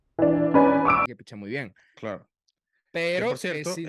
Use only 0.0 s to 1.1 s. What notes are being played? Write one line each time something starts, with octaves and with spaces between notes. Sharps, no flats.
E3 D4
C#4 B4 D5 G#5
C#6 D6 E6 D7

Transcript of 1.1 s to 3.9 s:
que picha muy bien. claro. Pero por cierto, sin